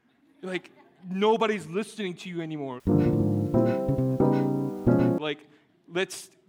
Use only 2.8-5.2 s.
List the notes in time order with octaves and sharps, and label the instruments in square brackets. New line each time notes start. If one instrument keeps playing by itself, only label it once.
[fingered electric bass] G2 [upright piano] D3 F3 A#3
[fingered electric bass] A#2
A2
G#2
[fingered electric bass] A#2 [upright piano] G3 C4 E4
[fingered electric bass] C#3
C3
[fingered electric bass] C#3 [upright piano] G3 B3 D#4
[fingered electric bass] B2 [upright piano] F3 G#3 C#4
[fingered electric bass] B2